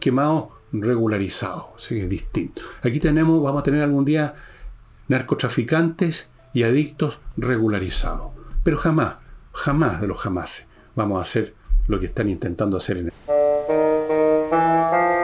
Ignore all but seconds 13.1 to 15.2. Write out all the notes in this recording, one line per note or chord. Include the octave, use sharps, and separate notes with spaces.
D3
D#3
D#3
E3
F3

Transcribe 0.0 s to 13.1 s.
quemados regularizados. Así que es distinto. Aquí tenemos, vamos a tener algún día narcotraficantes y adictos regularizados. Pero jamás, jamás de los jamás vamos a hacer lo que están intentando hacer en